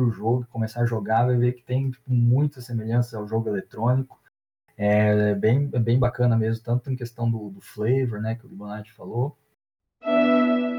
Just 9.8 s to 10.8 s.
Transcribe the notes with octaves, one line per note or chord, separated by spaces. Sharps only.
E3 B3 D4 E5